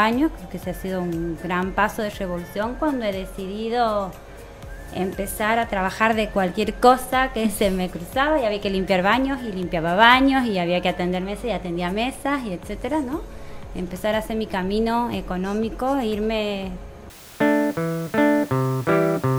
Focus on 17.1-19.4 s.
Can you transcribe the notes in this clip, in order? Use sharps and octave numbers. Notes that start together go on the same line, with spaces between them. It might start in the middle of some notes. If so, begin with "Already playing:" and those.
A3 D4
E3
A3 D4
C3
E3 G3 E4 G4
C3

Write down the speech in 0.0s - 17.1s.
años, creo que ese ha sido un gran paso de revolución cuando he decidido empezar a trabajar de cualquier cosa que se me cruzaba y había que limpiar baños y limpiaba baños y había que atender mesas y atendía mesas y etcétera, ¿no? Empezar a hacer mi camino económico, e irme